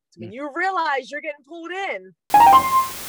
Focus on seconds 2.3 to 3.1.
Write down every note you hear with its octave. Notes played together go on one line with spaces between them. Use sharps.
G#5
A#5
G5
C6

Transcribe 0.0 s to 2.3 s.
So when mm-hmm. you realize you're getting pulled in,